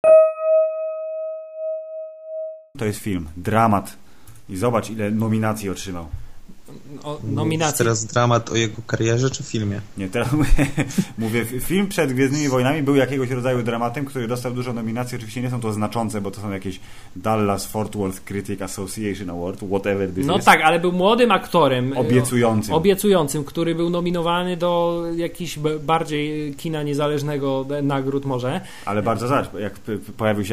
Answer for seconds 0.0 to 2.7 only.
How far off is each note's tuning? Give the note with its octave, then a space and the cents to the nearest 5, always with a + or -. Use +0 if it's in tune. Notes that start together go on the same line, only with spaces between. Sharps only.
D#5 +35